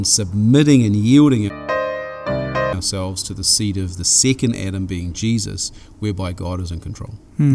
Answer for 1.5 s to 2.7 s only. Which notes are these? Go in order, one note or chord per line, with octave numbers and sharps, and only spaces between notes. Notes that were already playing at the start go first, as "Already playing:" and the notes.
Already playing: D2 D3 D5 D#5
C5 D#5
C2 C3 D#3 D5
C5 D#5